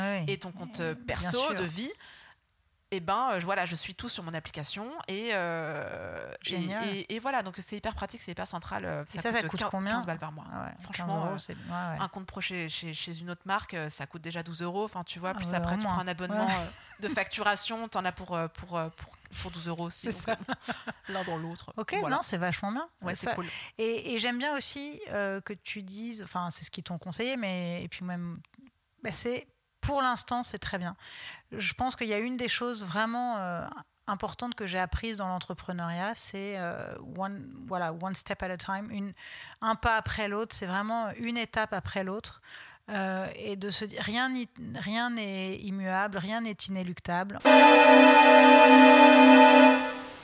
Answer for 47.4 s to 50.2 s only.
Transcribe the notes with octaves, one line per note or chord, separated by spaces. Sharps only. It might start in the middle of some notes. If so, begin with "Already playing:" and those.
C4 D4 B4 D#5 G#5 A5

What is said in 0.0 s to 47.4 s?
et ton compte perso de vie et eh ben euh, voilà, je suis tout sur mon application et, euh, et, voilà, donc c'est hyper pratique, c'est hyper central. Euh, ça, ça, coûte, combien 15 balles par mois. Ah Franchement, un compte pro chez, chez, une autre marque, ça coûte déjà 12 euros. Enfin, tu vois, ah plus après, tu prends un abonnement de facturation, tu en as pour, pour, pour, 12 euros. C'est L'un dans l'autre. Ok, non, c'est vachement bien. Ouais, c'est cool. Et, j'aime bien aussi que tu dises, enfin, c'est ce qu'ils t'ont conseillé, mais et puis même, bah, c'est pour l'instant, c'est très bien. Je pense qu'il y a une des choses vraiment euh, importantes que j'ai apprises dans l'entrepreneuriat, c'est euh, one, voilà, one step at a time, un pas après l'autre. C'est vraiment une étape après l'autre. Euh, et de se dire rien rien n'est immuable, rien n'est inéluctable.